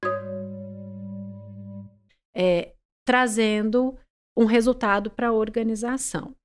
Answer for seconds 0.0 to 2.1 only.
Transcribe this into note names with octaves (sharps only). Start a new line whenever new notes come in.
G#2 G3 F#4 C#5 D#6 G#6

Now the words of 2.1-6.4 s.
é, trazendo um resultado para a organização.